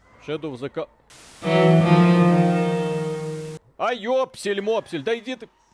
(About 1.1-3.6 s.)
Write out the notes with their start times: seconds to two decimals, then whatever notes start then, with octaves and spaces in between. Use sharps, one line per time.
1.43 E3 F#3
1.83 D#3 F3
2.23 D#3